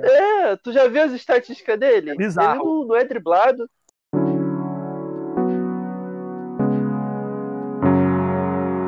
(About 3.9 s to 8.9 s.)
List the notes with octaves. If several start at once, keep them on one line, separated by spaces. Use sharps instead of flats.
D3 F#3 C#4 E4
F#3 B3 F#4
C#3 G#3 B3
F#2 C#3 F#3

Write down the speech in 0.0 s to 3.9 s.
É, tu já viu as estatísticas dele? Bizarro. Ele não, não é driblado.